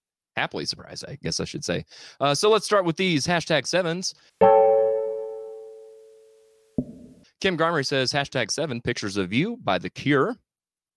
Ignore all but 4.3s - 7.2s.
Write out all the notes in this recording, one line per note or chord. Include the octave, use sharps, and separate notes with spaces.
A4 C#5 G5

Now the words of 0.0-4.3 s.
happily surprised. I guess I should say. Uh, so let's start with these hashtag sevens.